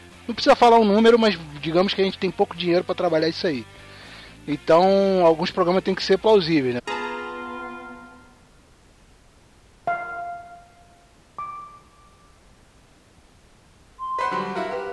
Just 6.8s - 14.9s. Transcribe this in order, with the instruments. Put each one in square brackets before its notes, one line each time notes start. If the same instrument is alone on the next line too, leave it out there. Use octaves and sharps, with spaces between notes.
[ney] B3 [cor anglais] F4 [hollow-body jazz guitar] G#4 B4 [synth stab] A5 A#5
[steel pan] F5
D6
[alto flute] C6
[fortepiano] B4 C5 F#5
D3 F#3 G3
[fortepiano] E4 F#4 A#4 [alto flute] F5
[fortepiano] G4 [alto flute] B4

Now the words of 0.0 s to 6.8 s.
Não precisa falar um número, mas digamos que a gente tem pouco dinheiro para trabalhar isso aí. Então, alguns programas tem que ser plausíveis, né?